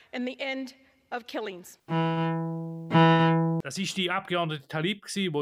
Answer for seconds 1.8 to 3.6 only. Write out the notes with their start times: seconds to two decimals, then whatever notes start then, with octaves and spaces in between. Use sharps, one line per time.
1.90 E3
2.92 E3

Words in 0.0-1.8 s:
and the end of killings.